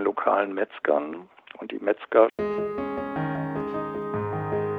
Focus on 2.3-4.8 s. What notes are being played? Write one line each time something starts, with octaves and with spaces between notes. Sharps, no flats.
G#3
G#3
C#4
C#4
D#3
D#3
G#3
D#4
G#3
G#2
D#3
G#3